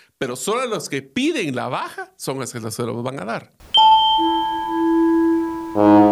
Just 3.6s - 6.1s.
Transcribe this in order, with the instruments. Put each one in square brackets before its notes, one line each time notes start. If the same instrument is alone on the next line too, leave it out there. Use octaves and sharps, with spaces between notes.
[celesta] A5 G7
[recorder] E4
[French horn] G#2